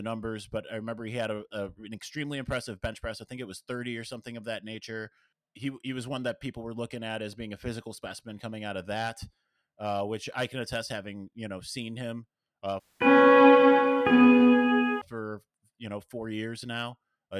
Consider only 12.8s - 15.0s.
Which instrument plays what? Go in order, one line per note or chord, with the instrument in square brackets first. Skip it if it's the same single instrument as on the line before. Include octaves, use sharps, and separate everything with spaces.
[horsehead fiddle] C#4 [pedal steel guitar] B4
[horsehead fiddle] B3 [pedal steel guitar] G#4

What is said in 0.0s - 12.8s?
the numbers, but I remember he had a, a, an extremely impressive bench press. I think it was 30 or something of that nature. He he was one that people were looking at as being a physical specimen coming out of that, uh, which I can attest having you know seen him uh,